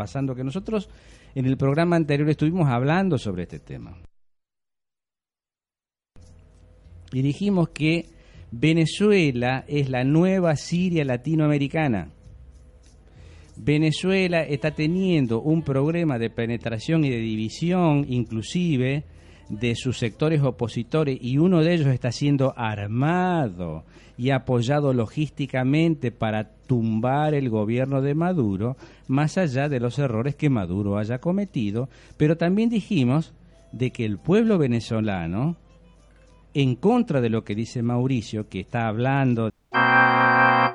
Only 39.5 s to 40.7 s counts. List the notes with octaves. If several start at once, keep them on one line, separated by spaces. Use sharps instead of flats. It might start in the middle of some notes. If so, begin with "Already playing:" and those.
B2 A#3 C4 C5 G5 G6